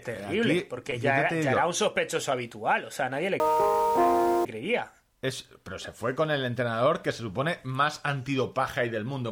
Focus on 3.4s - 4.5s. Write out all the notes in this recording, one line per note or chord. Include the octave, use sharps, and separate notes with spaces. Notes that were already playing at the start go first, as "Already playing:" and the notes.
Already playing: D#4 A#4 D#5
G#3
C4 F4